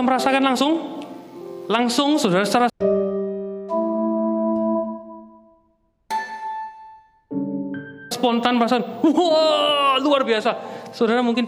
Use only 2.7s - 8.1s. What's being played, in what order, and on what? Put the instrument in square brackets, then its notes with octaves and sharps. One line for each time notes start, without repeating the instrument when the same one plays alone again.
[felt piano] G3 D5 D#5
[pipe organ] A3 E4
[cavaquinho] A5
[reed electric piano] D3 G3 C#4 D4 A4
G6